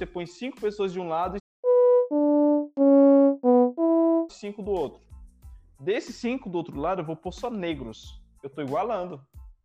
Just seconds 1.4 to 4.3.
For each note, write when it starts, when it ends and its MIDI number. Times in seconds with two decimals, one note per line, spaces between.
1.65 2.02 71
2.12 2.61 62
2.78 3.30 61
3.44 3.66 59
3.79 4.21 64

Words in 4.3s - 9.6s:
5 do outro. Desses 5 do outro lado, eu vou pôr só negros. Eu tô igualando.